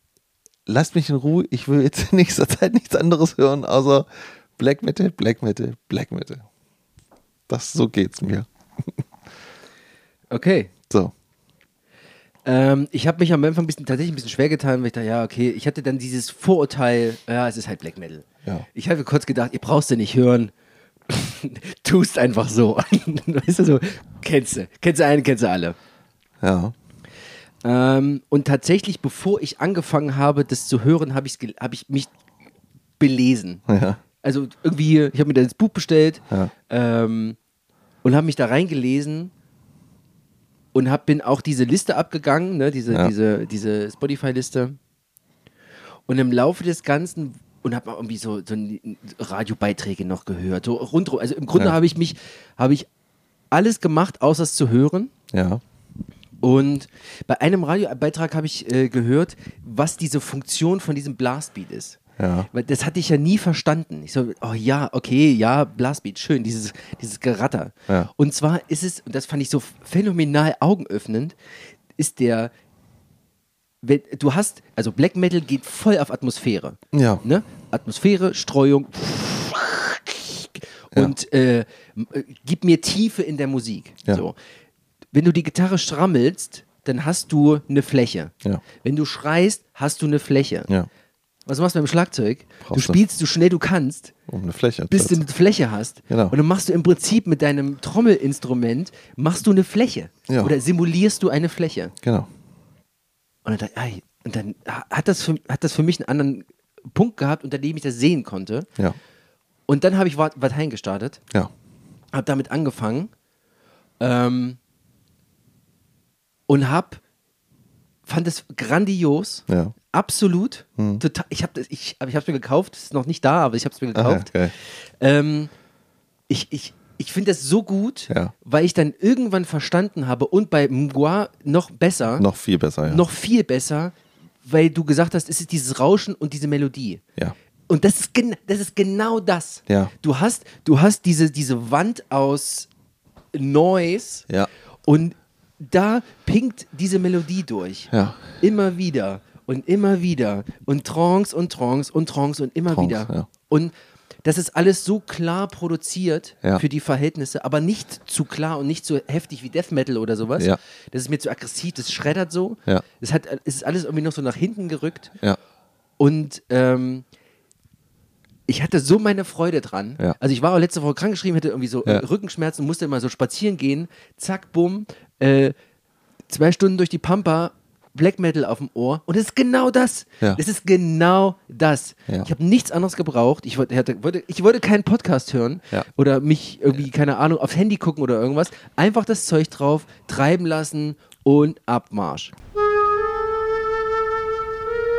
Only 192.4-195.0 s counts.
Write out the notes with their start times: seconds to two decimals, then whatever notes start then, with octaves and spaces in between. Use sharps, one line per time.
192.55 G#4
192.97 A4
194.66 A#4